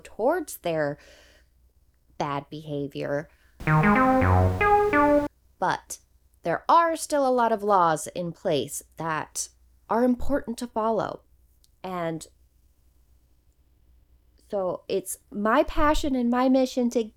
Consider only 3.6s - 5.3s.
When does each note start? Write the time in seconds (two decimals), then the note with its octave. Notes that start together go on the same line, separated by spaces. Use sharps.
3.67 D#3
3.83 G#3
3.95 C4
4.21 F#2
4.61 G#4
4.93 D4